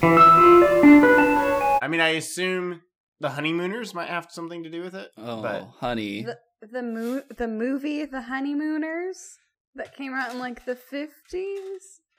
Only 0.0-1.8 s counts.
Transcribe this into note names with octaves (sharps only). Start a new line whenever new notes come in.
E3
E6
F4
D5
D4
B4
A5
C#5
G#5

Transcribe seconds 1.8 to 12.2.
I mean, I assume the honeymooners might have something to do with it. Oh, But honey. the the mo- the movie The Honeymooners that came out in like the fifties.